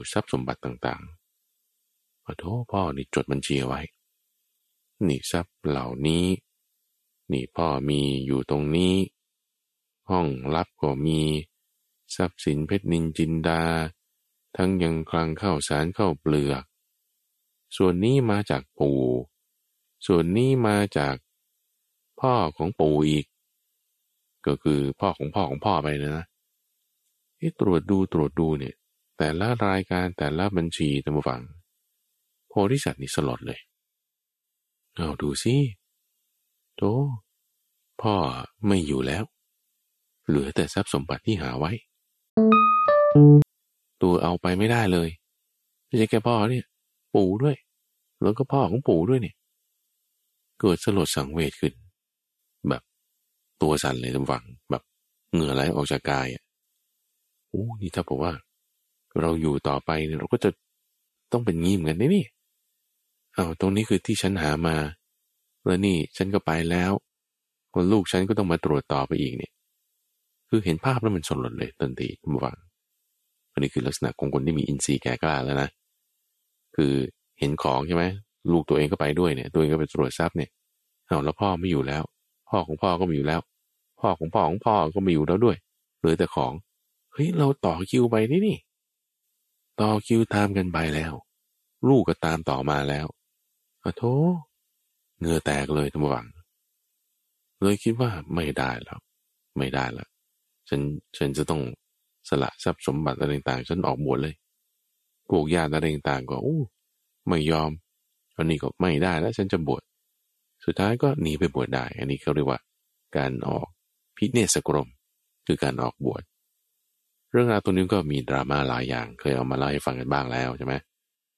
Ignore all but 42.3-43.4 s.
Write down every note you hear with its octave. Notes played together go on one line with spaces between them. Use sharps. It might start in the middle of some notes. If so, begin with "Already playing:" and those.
A3
D#6
D5
D3